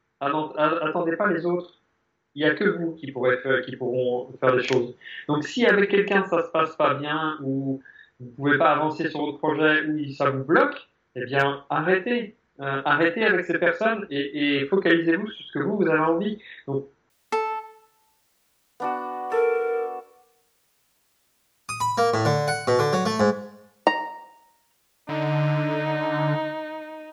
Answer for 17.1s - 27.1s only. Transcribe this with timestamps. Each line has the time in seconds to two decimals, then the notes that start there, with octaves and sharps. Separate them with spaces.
17.32 A4
18.80 B3 D4 F#4
19.32 A4 A#4
21.69 D#6
21.80 B5
21.98 A#3
22.14 A2
22.25 D3
22.48 F#5
22.67 B2
22.79 D3
22.93 F#3
23.06 A3
23.20 G#2
23.87 A#5
25.09 D3 D#4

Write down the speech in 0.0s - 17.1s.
Attend- Attendez pas les autres. Il y a que vous qui pourrez faire, qui choses. Donc si avec quelqu'un ça se passe pas bien ou vous pouvez pas avancer sur votre projet ou ça vous bloque, eh bien arrêtez. Euh, arrêtez avec ces personnes et, focalisez-vous sur ce que vous, vous avez envie.